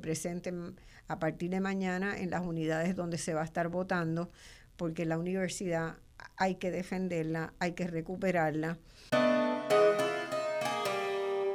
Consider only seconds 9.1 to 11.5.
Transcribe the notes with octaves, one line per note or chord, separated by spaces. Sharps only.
A3 B3 D4 D#5
E3 G#3 D#5 F#5
E4 F4
D#4
A#3 G#4
G3 A#3